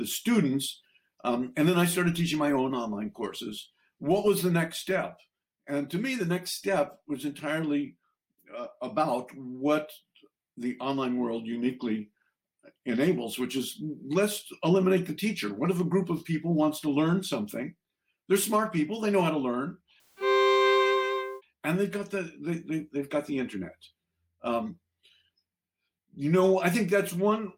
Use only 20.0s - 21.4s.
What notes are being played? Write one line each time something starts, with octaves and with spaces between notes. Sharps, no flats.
G4 C5